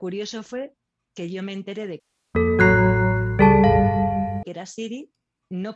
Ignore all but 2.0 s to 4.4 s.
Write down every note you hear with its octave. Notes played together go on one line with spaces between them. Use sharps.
F2 A#3 A4
A1 F#3 F#4 C#5 A#5 F#6 C7
C#2 G3 G#4 A4 A5
E1 A1 F5
G1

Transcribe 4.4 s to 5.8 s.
que era Siri, no